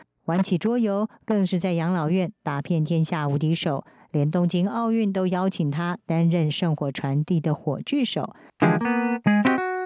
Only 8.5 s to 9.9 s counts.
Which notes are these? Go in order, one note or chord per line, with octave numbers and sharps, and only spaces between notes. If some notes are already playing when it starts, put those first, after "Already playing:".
D3 E3 F3 G#3 G4 G#4
A#3 B3
G#3 G#4
C4 E4 F#4 G4 D#5
F#4